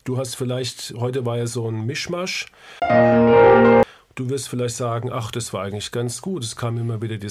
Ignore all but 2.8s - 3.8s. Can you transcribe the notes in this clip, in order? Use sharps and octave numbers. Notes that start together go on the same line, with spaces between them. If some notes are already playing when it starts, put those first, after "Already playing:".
F5
A#2 D#5
A#3
A#4
A#2 C5
G4
A#3 A#4
C5